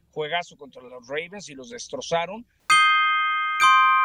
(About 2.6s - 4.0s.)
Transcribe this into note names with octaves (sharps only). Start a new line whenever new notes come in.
D#6 G6 C7 D#7 G7
C6 D#6 G6 D7